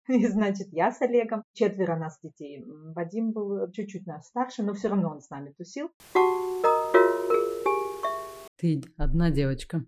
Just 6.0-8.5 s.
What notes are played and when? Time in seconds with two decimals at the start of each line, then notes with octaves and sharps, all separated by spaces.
6.15 F#4 G4 F#5 A5 D6
6.64 A#4 D#5 A#5 D#6
6.94 F4 F#4 G#4 A#4 C#5 E5
7.30 G#4 A#4
7.66 G4 G#4 G#5
8.03 E5 C#6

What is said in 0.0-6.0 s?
И, значит, я с Олегом. Четверо нас детей. Вадим был чуть-чуть нас старше, но все равно он с нами тусил.